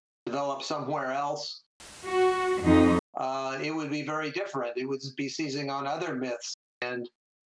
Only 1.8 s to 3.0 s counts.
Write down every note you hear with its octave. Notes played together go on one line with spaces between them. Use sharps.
F#4
F2 D#4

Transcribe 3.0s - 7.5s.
uh, it would be very different. It would be seizing on other myths and,